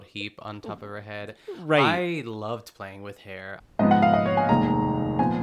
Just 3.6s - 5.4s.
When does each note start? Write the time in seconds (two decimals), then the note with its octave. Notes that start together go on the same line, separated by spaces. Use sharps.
3.79 G#2 F3 B3 D#5
3.91 F#5
4.02 F5
4.14 D#5
4.26 C#5
4.37 G#5
4.48 F1 D#2 D#3 G#3 A#5
5.19 A#2 F3 B3 G#5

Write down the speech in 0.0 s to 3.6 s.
heap on top of her head. Right. I loved playing with hair.